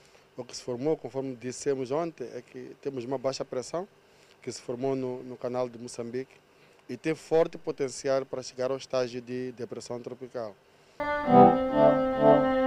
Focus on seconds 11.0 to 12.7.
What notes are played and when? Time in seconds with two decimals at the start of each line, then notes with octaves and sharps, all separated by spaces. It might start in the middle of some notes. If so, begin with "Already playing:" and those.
Already playing: D4
11.26 C3 E3 G3 B3 C4
11.70 D3 A3 C4 D4
12.15 D3 A3 C4 D4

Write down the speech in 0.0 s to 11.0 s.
O que se formou, conforme dissemos ontem, é que temos uma baixa pressão que se formou no, no canal de Moçambique e tem forte potencial para chegar ao estágio de depressão tropical.